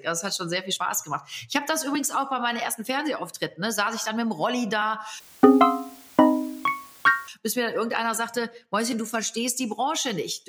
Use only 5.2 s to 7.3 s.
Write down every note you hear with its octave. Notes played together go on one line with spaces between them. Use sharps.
C4 C#4 G#4
F5 F#5 C6 D#6 E6
C4 D#4 D#5 B5
C#6 C#7
C#6 F6 G6 A#6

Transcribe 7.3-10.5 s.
bis mir dann irgendeiner sagte, Mäuschen, du verstehst die Branche nicht.